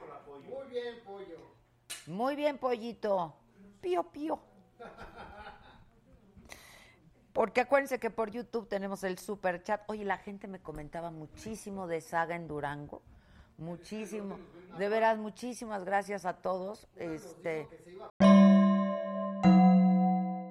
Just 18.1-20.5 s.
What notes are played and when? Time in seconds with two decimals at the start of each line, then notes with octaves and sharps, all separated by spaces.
18.20 G3 D5 E5 C6
19.43 F#3 F#5